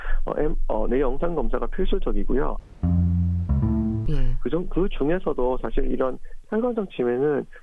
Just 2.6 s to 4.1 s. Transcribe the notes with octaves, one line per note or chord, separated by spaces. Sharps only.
F2
C#2
A2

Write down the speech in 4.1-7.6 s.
예. 그중 그 중에서도 사실 이런 혈관성 치매는